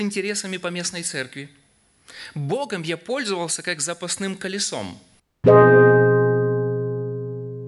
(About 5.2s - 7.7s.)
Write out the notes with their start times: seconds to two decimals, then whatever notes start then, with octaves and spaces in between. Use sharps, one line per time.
5.44 B2 F3 C4 G#4 C5 D#5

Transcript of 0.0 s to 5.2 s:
интересами по местной церкви. Богом я пользовался как запасным колесом